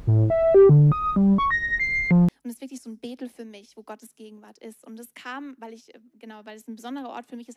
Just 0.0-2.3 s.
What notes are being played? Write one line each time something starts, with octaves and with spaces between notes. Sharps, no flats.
A2
E5
G4
D3
D#6
G3
C#6
A#6
C7
F3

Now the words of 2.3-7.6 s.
Und es ist wirklich so ein Betel für mich, wo Gottes Gegenwart ist. Und das kam, weil ich, äh, genau, weil es ein besonderer Ort für mich ist,